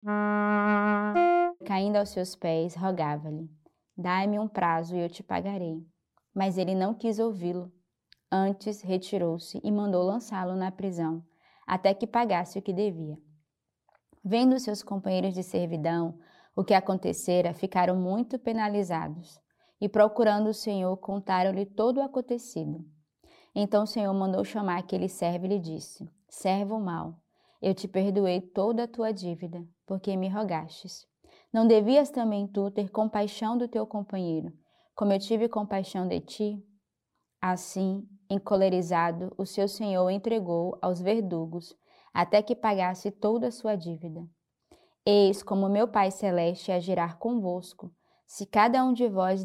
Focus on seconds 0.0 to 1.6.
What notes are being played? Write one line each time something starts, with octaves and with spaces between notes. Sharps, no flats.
G#3
F4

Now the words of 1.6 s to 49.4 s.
caindo aos seus pés, rogava-lhe: Dai-me um prazo e eu te pagarei. Mas ele não quis ouvi-lo. Antes retirou-se e mandou lançá-lo na prisão, até que pagasse o que devia. Vendo seus companheiros de servidão o que acontecera, ficaram muito penalizados e, procurando o Senhor, contaram-lhe todo o acontecido. Então o Senhor mandou chamar aquele servo e lhe disse: Servo mau, eu te perdoei toda a tua dívida, porque me rogastes. Não devias também tu ter compaixão do teu companheiro, como eu tive compaixão de ti? Assim, encolerizado, o seu senhor entregou aos verdugos, até que pagasse toda a sua dívida. Eis como meu Pai Celeste agirá convosco, se cada um de vós